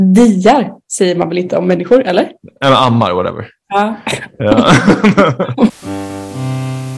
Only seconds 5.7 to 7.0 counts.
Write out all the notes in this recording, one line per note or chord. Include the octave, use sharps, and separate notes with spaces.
G2
C3